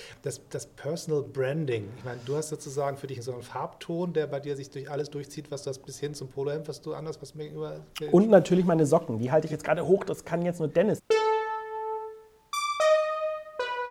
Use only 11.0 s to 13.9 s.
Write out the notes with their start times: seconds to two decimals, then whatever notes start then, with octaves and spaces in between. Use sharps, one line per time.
11.10 A4
12.53 D6
12.80 D#5
13.59 B4